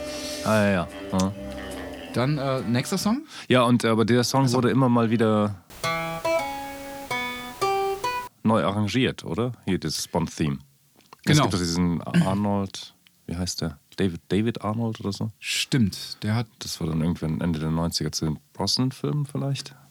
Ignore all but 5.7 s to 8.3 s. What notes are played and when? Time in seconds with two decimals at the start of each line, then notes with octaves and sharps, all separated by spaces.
5.84 E3
6.25 E4
6.39 C#4
7.11 B3
7.62 G4
8.04 B4